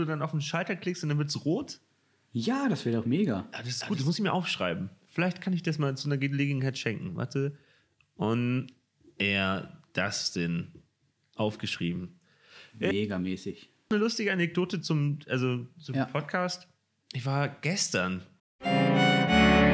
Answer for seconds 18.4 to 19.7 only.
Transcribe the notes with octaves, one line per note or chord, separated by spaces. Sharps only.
C#3 E3 G3 C4 F5
F#5
D2 D3 F#3 A3 C#4 F#5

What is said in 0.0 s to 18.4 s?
du dann auf den Schalter klickst und dann wird es rot? Ja, das wäre doch mega. Ja, das ist gut, das muss ich mir aufschreiben. Vielleicht kann ich das mal zu einer Gelegenheit schenken. Warte. On air Dustin aufgeschrieben. Megamäßig. Eine lustige Anekdote zum, also zum ja. Podcast. Ich war gestern,